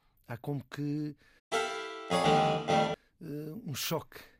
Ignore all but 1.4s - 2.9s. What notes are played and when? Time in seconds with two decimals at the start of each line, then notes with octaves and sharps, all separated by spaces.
1.52 E4 G4 A4 E5 F5
2.10 F2 G#4 C#5 D5
2.24 D#2 D3 E3 G3 G#3
2.68 F2 D#3 G3 A3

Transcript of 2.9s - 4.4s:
uh, um choque.